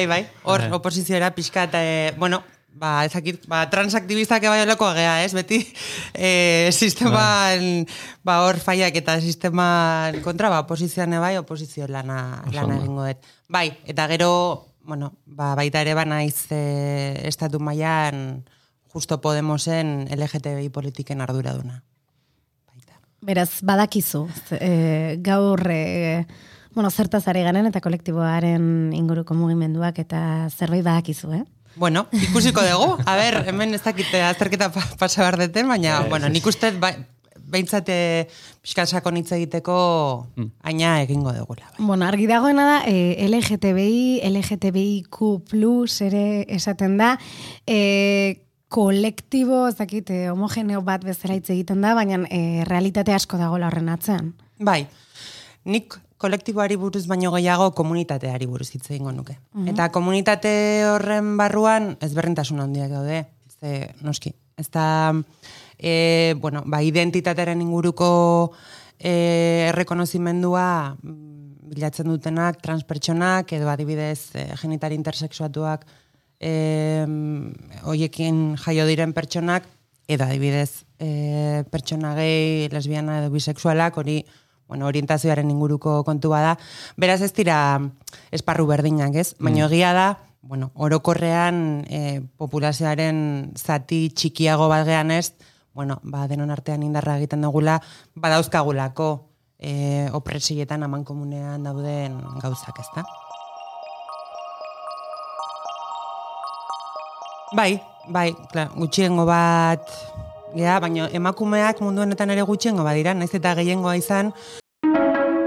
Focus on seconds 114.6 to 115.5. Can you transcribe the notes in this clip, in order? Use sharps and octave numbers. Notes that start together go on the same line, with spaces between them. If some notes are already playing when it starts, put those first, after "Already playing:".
D#4
C#4 E4
C#4 E4